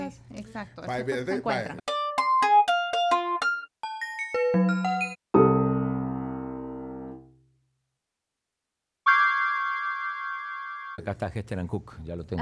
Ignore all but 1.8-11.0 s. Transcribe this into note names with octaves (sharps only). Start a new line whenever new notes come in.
D5
C6
G#4
F5
F5
F4
F6
A5
A#6
C#7
B4
F#3
F6
F#5
D#7
C2 C3 A4 D#6
C#6 D6 F6 G6 G#6 C7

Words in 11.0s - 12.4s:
Acá está Hester and Cook, ya lo tengo.